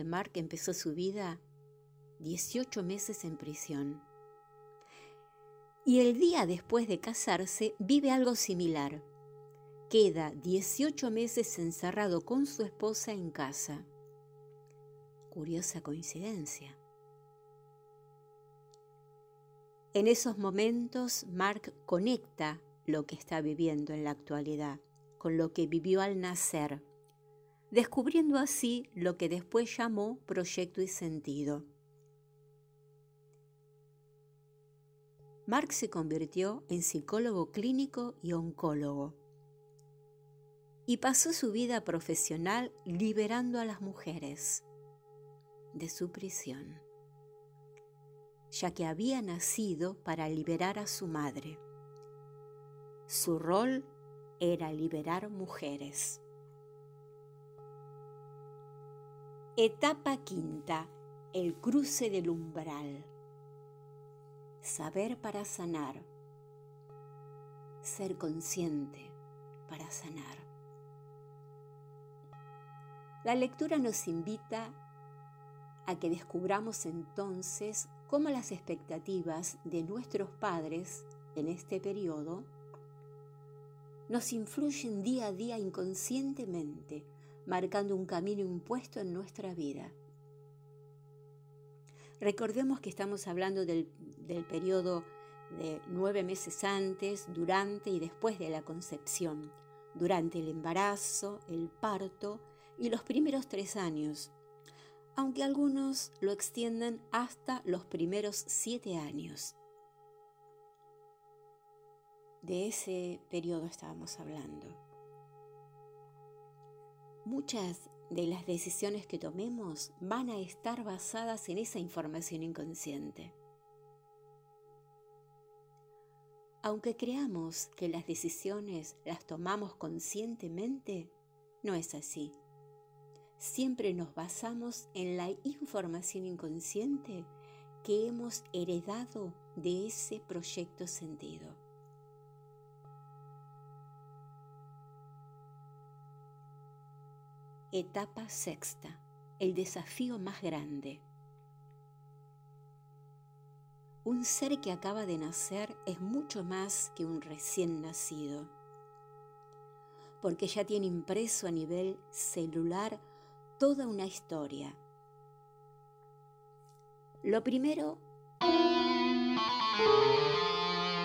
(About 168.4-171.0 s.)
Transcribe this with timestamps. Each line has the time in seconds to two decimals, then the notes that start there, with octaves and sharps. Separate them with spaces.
168.42 B3 F4
168.48 E4
168.53 F4
168.66 E4
168.78 F4
169.38 A3
169.49 B3
169.61 A3
169.73 G#3
169.79 A4
169.86 B2 G#4
170.01 C3
170.18 D3
170.34 F3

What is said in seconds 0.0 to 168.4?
Mark empezó su vida 18 meses en prisión y el día después de casarse vive algo similar. Queda 18 meses encerrado con su esposa en casa. Curiosa coincidencia. En esos momentos, Mark conecta lo que está viviendo en la actualidad con lo que vivió al nacer, descubriendo así lo que después llamó proyecto y sentido. Mark se convirtió en psicólogo clínico y oncólogo. y pasó su vida profesional liberando a las mujeres de su prisión, ya que había nacido para liberar a su madre. Su rol era liberar mujeres. Etapa quinta, el cruce del umbral. Saber para sanar. Ser consciente para sanar. La lectura nos invita a que descubramos entonces cómo las expectativas de nuestros padres en este periodo nos influyen día a día inconscientemente, marcando un camino impuesto en nuestra vida. Recordemos que estamos hablando del, del periodo de nueve meses antes, durante y después de la concepción, durante el embarazo, el parto y los primeros tres años, aunque algunos lo extienden hasta los primeros siete años. De ese periodo estábamos hablando. Muchas de las decisiones que tomemos van a estar basadas en esa información inconsciente. Aunque creamos que las decisiones las tomamos conscientemente, no es así siempre nos basamos en la información inconsciente que hemos heredado de ese proyecto sentido. Etapa sexta, el desafío más grande. Un ser que acaba de nacer es mucho más que un recién nacido, porque ya tiene impreso a nivel celular toda una historia. Lo primero